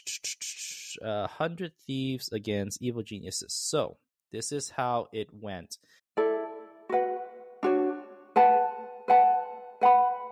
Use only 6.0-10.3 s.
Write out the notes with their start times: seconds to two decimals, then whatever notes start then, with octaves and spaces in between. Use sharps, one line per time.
6.17 E4 A4 D5
6.89 F#4 B4 F#5
7.63 D4 F#4 C#5
8.36 B4 F#5 A5
9.08 B4 F#5 A5
9.81 B4 F#5 B5